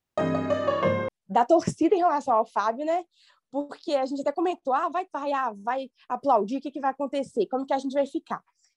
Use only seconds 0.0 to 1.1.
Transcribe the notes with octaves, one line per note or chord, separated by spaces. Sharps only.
G2 E3 A3 C4 D#5
D#5
D5
C#5
G#2 F3 A#3 C5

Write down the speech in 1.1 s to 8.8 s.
da torcida em relação ao Fábio, né? Porque a gente até comentou, ah, vai vaiar, vai aplaudir, o que, que vai acontecer, como que a gente vai ficar.